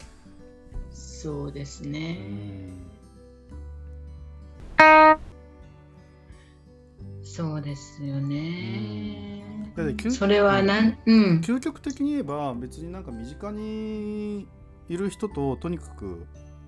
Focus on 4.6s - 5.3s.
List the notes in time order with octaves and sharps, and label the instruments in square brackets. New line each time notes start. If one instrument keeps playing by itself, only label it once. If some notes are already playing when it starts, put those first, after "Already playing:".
[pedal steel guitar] D#4